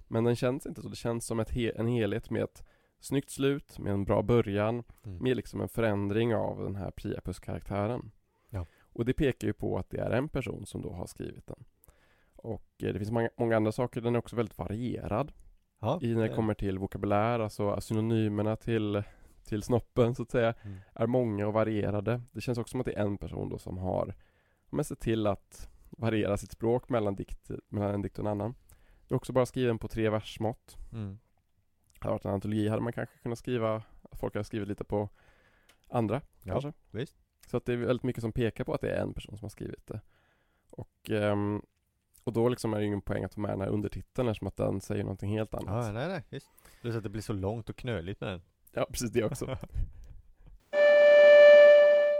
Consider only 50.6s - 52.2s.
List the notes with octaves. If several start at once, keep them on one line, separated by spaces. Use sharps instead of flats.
D5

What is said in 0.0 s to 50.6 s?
Men den känns inte så. Det känns som he- en helhet med ett snyggt slut, med en bra början, Mm. med liksom en förändring av den här Priapus-karaktären. Ja. Och det pekar ju på att det är en person som då har skrivit den. Och eh, det finns många, många andra saker. Den är också väldigt varierad Ja, i när det kommer till vokabulär, alltså synonymerna till, till snoppen så att säga Mm. är många och varierade. Det känns också som att det är en person då som har men sett till att variera sitt språk mellan, dikt, mellan en dikt och en annan. Det är också bara skriven på tre versmått. Mm. Hade varit en antologi hade man kanske kunnat skriva, folk har skrivit lite på andra Ja, kanske. visst. Så att det är väldigt mycket som pekar på att det är en person som har skrivit det. Och, ehm, Och då liksom är det ingen poäng att ta med den här undertiteln eftersom att den säger någonting helt annat. Ja, nej, nej, visst. Plus att det blir så långt och knöligt med den. Ja, precis det också.